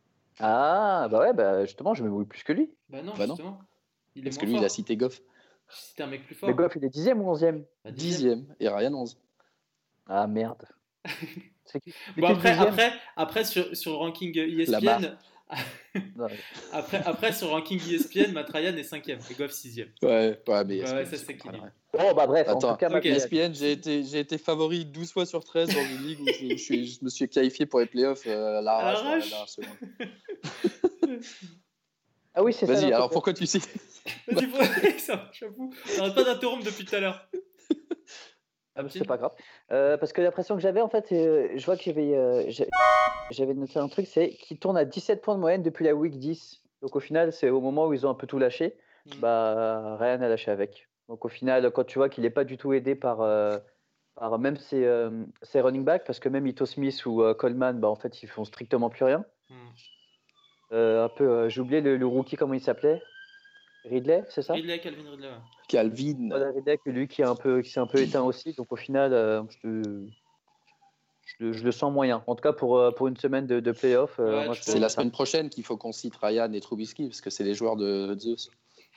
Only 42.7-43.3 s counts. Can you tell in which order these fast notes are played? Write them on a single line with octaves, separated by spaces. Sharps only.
F#5 C#6 D#5 C6